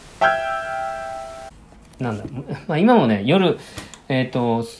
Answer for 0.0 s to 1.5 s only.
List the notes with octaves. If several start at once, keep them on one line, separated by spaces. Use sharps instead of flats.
E5 G5 E6 F6 G6 G#6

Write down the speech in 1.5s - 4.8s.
なんだ、まあ今もね、夜、えっ、ー、と、